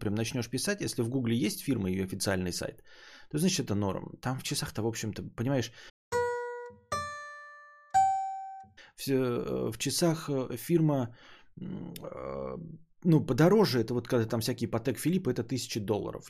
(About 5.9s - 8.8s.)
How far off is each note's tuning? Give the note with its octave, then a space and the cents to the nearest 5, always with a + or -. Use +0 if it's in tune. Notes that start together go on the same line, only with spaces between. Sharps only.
B4 -35
D5 +0
G5 -25